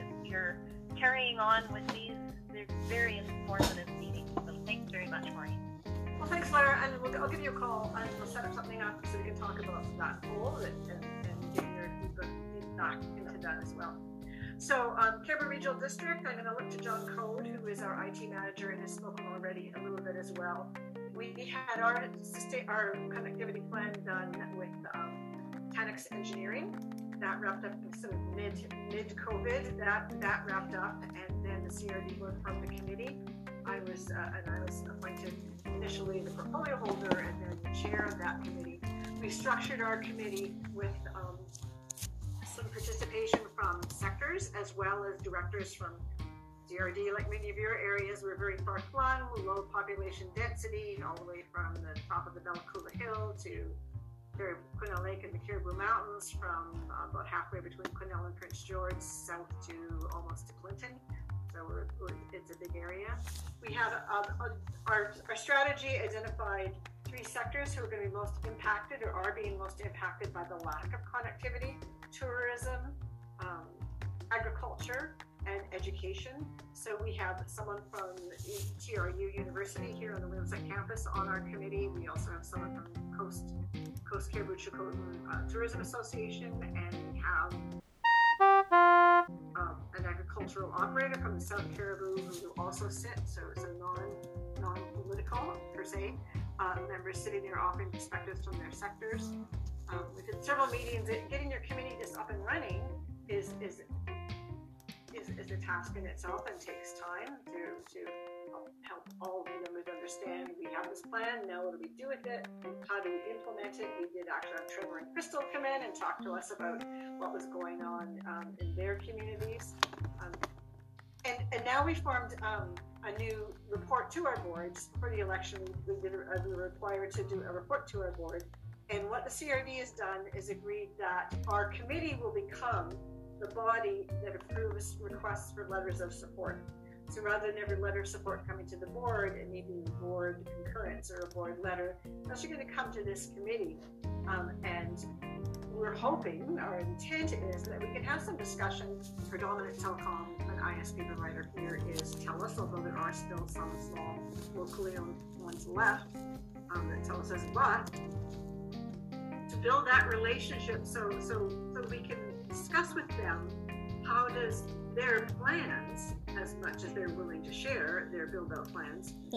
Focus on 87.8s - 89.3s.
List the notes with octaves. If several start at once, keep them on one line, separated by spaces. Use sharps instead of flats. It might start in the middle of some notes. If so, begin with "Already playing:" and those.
A#5
G4
F4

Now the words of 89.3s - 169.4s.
um, an agricultural operator from the South Cariboo who also sit. So it's a non non political per se. Uh, members sitting there offering perspectives from their sectors. Um, we've had several meetings. Getting your committee just up and running is is is, is a task in itself and takes time to to help all the members understand we have this plan, now what do we do with it? How do we implement it? We did actually have Trevor and Crystal come in and talk to us about what was going on um, in their communities. Um, and, and now we formed um, a new report to our boards for the election. We, did, uh, we were required to do a report to our board. And what the CRD has done is agreed that our committee will become the body that approves requests for letters of support. So rather than every letter of support coming to the board, may be board concurrence or a board letter. It's actually going to come to this committee. Um, and we're hoping, our intent is that we can have some discussion. Predominant telecom and ISP provider here is TELUS, although there are still some small locally owned ones left um, that TELUS has. But to build that relationship so so so we can discuss with them how does their plans, as much as they're willing to share their build out plans,